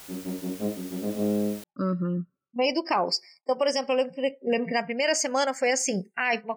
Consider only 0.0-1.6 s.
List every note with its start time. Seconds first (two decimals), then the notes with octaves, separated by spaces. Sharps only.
0.08 F#2
0.25 F#2
0.42 F#2
0.60 G#2
0.76 F#2
0.90 F#2
1.01 G#2
1.15 G#2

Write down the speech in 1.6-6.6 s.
Uhum. Meio do caos. Então, por exemplo, eu lembro que, lembro que na primeira semana foi assim: ai, uma